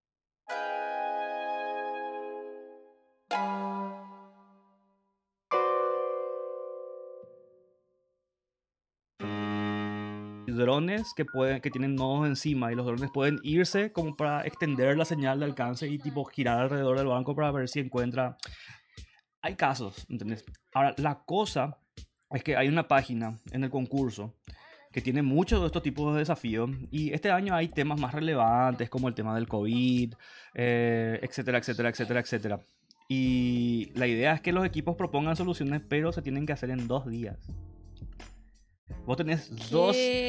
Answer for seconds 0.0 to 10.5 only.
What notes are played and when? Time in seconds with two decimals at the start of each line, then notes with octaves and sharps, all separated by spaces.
0.50 C4 E4 G#4 B4 D#5 F5 G5 G#5
3.31 G3 F5 G#5 B5
5.51 F#4 B4 C5 D5 C6 D6
9.20 G#2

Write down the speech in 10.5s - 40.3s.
drones que, pueden, que tienen nodos encima y los drones pueden irse como para extender la señal de alcance y tipo girar alrededor del barco para ver si encuentra... Hay casos, ¿entendés? Ahora, la cosa es que hay una página en el concurso que tiene muchos de estos tipos de desafíos y este año hay temas más relevantes como el tema del COVID, eh, etcétera, etcétera, etcétera, etcétera. Y la idea es que los equipos propongan soluciones, pero se tienen que hacer en dos días. Vos tenés dos,